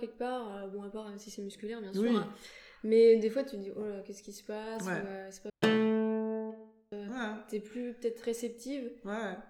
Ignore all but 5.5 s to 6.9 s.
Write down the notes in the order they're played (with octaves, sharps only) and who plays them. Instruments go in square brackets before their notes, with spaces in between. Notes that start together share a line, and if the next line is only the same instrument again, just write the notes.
[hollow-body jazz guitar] A3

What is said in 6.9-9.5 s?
Ouais, t'es plus peut-être réceptive, ouais.